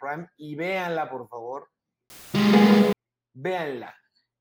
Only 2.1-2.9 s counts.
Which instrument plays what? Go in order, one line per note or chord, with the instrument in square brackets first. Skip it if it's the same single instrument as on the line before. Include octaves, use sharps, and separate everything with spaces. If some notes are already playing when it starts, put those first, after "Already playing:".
[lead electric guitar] G3 G#3
[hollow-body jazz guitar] A#3 B3 G#4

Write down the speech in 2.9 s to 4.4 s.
Véanla.